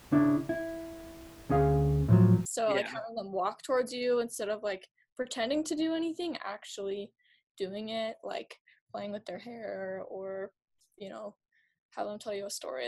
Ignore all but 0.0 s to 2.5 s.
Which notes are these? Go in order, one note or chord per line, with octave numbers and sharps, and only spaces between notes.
C#3 D4 E4
E4
D2 C#4 G#4 F5
A2 F3 F#3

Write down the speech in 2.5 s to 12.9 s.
So yeah. like having them walk towards you instead of like pretending to do anything actually doing it like playing with their hair or you know have them tell you a story.